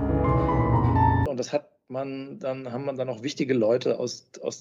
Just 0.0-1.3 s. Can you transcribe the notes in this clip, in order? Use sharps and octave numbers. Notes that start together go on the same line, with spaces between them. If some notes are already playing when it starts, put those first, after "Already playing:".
Already playing: G1 C#2 C#3
E3
B1 C6
B1
B5
A#2
F1 A#5
C#3
A5
A#5
A5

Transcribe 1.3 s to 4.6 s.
und das hat man dann haben man dann auch wichtige Leute aus aus